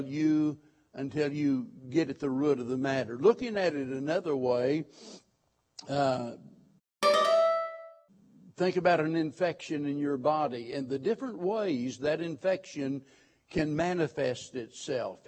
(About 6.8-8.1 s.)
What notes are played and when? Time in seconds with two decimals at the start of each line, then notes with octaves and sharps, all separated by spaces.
7.03 D5
7.14 D#5
7.25 E5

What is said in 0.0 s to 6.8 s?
you until you get at the root of the matter. Looking at it another way, uh,